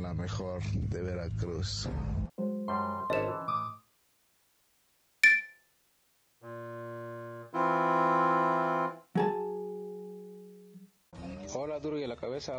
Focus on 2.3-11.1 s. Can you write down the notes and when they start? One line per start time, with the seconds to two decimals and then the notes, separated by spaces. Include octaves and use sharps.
2.38 F#3 G#3 C5
2.68 F#2 G3 C6
3.10 G#1 C#4 B4 C#5 D#5 A5 E7
3.28 E3
3.48 A2 D6 D#6
5.24 A6 D7
6.42 A#2
7.53 E3 C4 E4 F4
9.15 F#3 G#4 A5